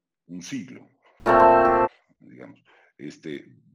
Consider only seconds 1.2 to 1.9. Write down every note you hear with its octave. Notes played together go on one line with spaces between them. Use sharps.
A#2 A3 C4 A#4
C5
G4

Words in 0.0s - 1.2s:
un siglo,